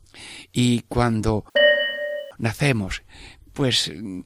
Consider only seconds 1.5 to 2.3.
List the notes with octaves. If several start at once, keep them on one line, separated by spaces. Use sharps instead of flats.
C#5 D5 A#6 F#7